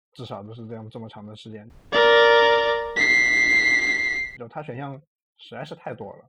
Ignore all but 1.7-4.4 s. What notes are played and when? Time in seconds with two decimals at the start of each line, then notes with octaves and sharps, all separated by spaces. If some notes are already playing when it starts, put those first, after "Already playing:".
1.93 A#4 D5
2.96 B6 C7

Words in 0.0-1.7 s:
至少都是这样这么长的时间。